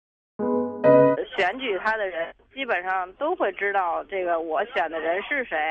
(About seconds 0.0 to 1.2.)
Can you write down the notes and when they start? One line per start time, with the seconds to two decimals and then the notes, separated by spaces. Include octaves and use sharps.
0.39 G#3 B3
0.84 C#3 B4 D#5